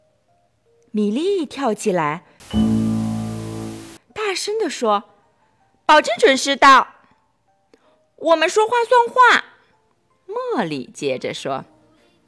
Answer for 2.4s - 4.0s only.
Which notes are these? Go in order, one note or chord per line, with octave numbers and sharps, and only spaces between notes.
A1 F#7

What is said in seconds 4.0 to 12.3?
大声地说：“保证准时到。”我们说话算话。茉莉接着说。